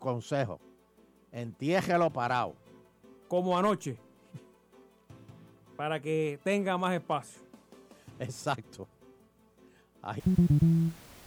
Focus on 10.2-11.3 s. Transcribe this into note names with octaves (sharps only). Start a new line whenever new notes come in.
F#3
F3
D3
E3